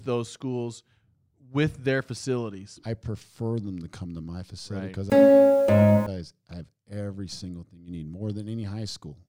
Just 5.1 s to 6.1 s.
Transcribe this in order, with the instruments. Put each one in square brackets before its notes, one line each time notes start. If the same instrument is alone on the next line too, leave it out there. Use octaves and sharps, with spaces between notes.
[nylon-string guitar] C#4
G#2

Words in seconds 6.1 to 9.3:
I, I have every single thing you need, more than any high school.